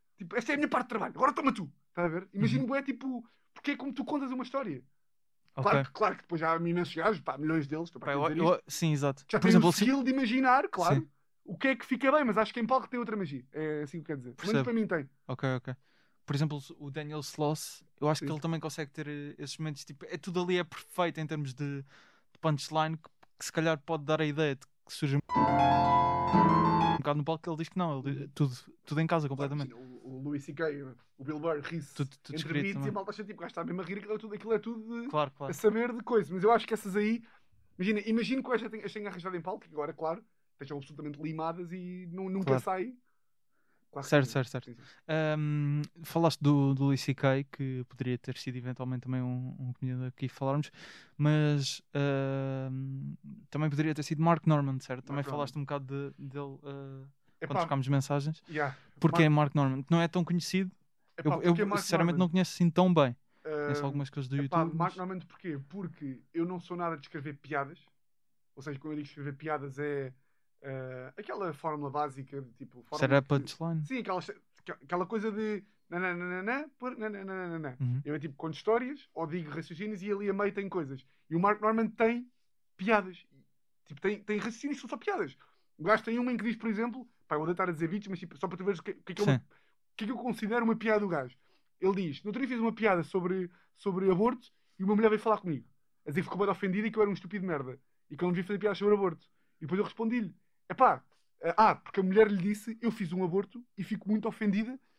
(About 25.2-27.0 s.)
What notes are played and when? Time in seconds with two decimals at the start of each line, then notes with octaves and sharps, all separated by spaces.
25.29 B5
25.35 F1 F2 D3 A3 A5
25.48 F5
25.59 G#5
25.71 A5
25.84 B5
26.27 A5
26.32 G#1 G#2 E3 A3 B5
26.49 C6
26.65 A5
26.81 G#5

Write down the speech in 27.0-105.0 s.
bocado no palco, que ele diz que não, ele, Uhum. tudo, tudo em casa completamente. o, o Louis C.K., o Bill Burr, ri-se Tudo- tudo entre beats e a malta acha tipo, está mesmo a rir, aquilo é tudo, aquilo é tudo de- Claro, a claro. saber de coisas. Mas eu acho que essas aí, imagina, imagino que eu esta tenha, as tenha arranjado em palco, que agora, claro, estejam absolutamente limadas e nu- nunca Claro. sai. Certo, certo, certo. Sim. Ahm, falaste do, do Louis C.K., que poderia ter sido eventualmente também um, um comediante aqui falarmos, mas ahm, também poderia ter sido Mark Norman, certo? Também Norman. falaste um bocado de- dele ah, Epá, quando trocámos mensagens. yeah. Porque é Mark- Mark Norman, que não é tão conhecido. epá, eu eu, Mark sinceramente Norman? não conheço assim tão bem. Conheço Ah, algumas coisas do Epá, YouTube. Mark mas- Norman porquê? Porque eu não sou nada de escrever piadas. Ou seja, quando eu digo escrever piadas é ah, aquela fórmula básica de tipo. fórmula Será punchline? Sim, aquela, aquela coisa de. nananana, por nananana. Uhum. Eu é tipo conto histórias ou digo raciocínios e ali a meio tem coisas. E o Mark Norman tem piadas. Tipo, tem, tem raciocínios que são só piadas. O gajo tem uma em que diz, por exemplo, pá, eu vou deitar a dizer vídeos, mas tipo, só para tu veres o que, que, é que o que é que eu considero uma piada do gajo. Ele diz: No outro dia fiz uma piada sobre, sobre aborto e uma mulher veio falar comigo. A dizer que ficou bem ofendida e que eu era um estúpido de merda. E que eu não devia fazer piadas sobre aborto. E depois eu respondi-lhe: Epá, ah, porque a mulher lhe disse: Eu fiz um aborto e fico muito ofendida